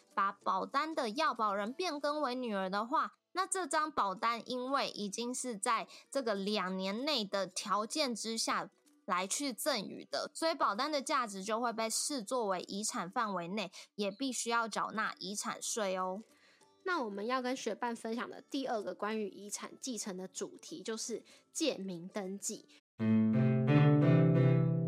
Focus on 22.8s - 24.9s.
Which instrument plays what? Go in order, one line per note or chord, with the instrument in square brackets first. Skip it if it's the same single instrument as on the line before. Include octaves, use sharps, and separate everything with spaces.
[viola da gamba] A2
C3
D3
C3 E3
C3 E3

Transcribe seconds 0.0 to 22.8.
把保单的要保人变更为女儿的话，那这张保单因为已经是在这个两年内的条件之下来去赠与的，所以保单的价值就会被视作为遗产范围内，也必须要缴纳遗产税哦。那我们要跟学伴分享的第二个关于遗产继承的主题，就是借名登记。